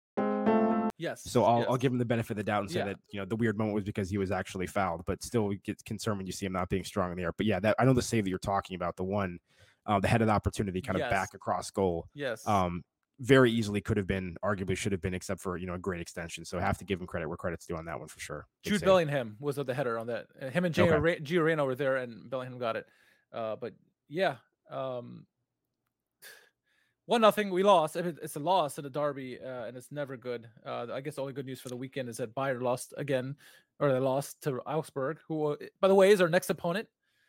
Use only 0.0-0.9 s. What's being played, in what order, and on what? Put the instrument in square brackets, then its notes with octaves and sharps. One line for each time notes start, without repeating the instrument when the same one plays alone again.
[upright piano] G#3 [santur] C4
[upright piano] A3 [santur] F4 A4
[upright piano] A3